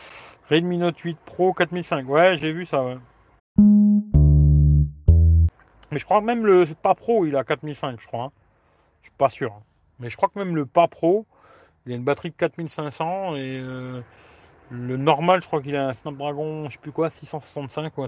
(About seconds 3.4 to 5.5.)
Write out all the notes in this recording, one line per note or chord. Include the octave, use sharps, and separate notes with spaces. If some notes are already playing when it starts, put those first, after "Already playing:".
G#3
D2
E2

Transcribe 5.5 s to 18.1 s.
Mais je crois que même le pas pro, il a 4005, je crois. Hein. Je suis pas sûr. Hein. Mais je crois que même le pas pro, il a une batterie de 4500 et euh, le normal, je crois qu'il a un Snapdragon, je sais plus quoi, 665 ou un